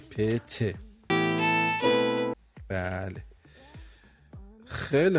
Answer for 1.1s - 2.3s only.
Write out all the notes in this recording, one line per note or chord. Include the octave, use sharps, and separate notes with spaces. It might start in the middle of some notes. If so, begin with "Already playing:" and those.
Already playing: A2 E3 B3 E4 G4 B4
A4
B2 A3 C4 E4 A4 B4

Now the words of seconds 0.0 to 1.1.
پ ت